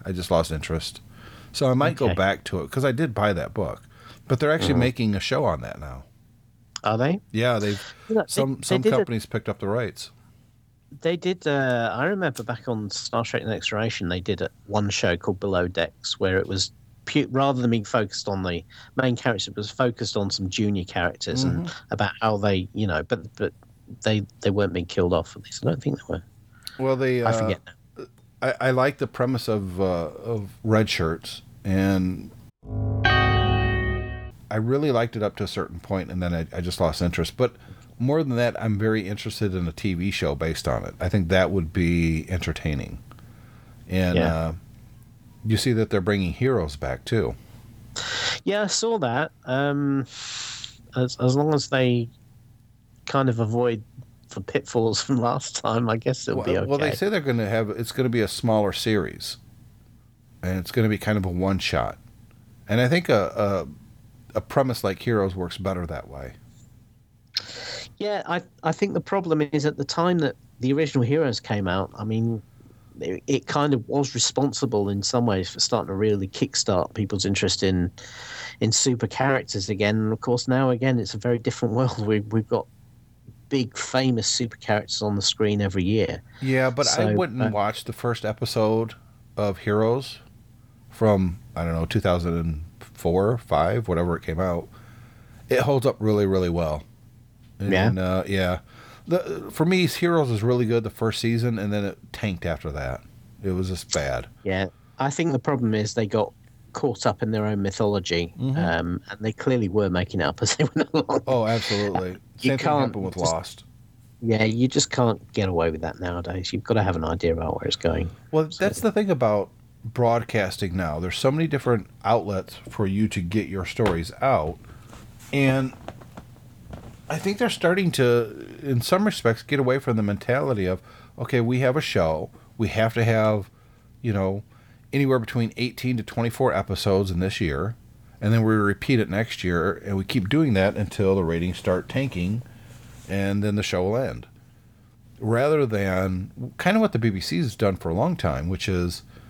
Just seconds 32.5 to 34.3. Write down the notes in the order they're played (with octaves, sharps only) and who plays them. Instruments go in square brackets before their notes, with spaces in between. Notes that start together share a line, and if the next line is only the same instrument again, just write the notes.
[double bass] G#1 D2
[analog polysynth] C2 [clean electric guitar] F#4 [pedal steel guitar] D#5 G5